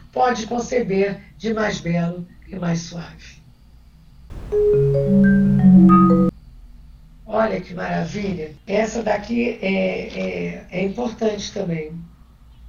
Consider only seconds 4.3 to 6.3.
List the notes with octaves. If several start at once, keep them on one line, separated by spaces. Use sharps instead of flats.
G#4
C#3
C#5
G3
G6
C#3
F#3
E4
D#6
B4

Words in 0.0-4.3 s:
pode conceber de mais belo e mais suave.